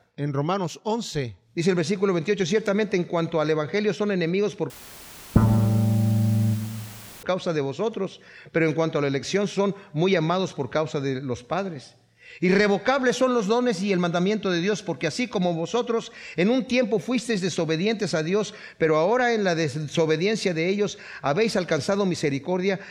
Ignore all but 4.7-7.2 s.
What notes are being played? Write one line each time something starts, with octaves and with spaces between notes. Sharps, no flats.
A2 G3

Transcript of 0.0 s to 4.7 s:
En Romanos 11, dice el versículo 28, ciertamente en cuanto al Evangelio son enemigos por